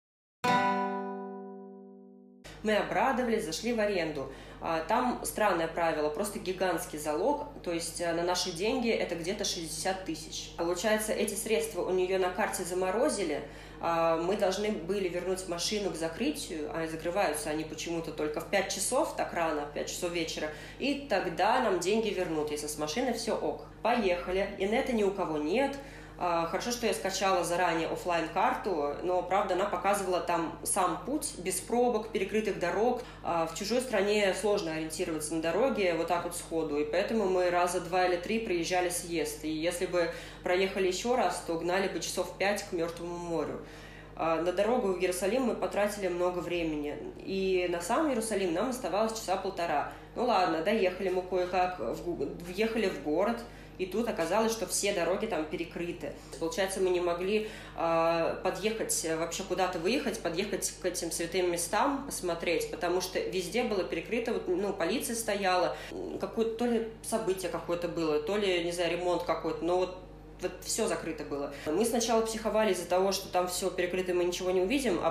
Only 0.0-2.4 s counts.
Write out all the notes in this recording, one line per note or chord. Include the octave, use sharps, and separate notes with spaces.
G3 B3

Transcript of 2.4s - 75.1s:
Мы обрадовались, зашли в аренду. А, там странное правило, просто гигантский залог, то есть э, на наши деньги это где-то 60 тысяч. Получается, эти средства у нее на карте заморозили, а, мы должны были вернуть машину к закрытию, а закрываются они почему-то только в 5 часов, так рано, в 5 часов вечера, и тогда нам деньги вернут, если с машиной все ок. Поехали, инета ни у кого нет, а, хорошо, что я скачала заранее офлайн карту но, правда, она показывала там сам путь, без пробок, перекрытых дорог. А, в чужой стране сложно ориентироваться на дороге вот так вот сходу, и поэтому мы раза два или три приезжали съезд. И если бы проехали еще раз, то гнали бы часов пять к Мертвому морю. А, на дорогу в Иерусалим мы потратили много времени. И на сам Иерусалим нам оставалось часа полтора. Ну ладно, доехали мы кое-как, въехали в город– и тут оказалось, что все дороги там перекрыты. Получается, мы не могли э, подъехать, вообще куда-то выехать, подъехать к этим святым местам, посмотреть, потому что везде было перекрыто, вот, ну, полиция стояла, какое-то то ли событие какое-то было, то ли, не знаю, ремонт какой-то, но вот вот все закрыто было. Мы сначала психовали из-за того, что там все перекрыто, и мы ничего не увидим, а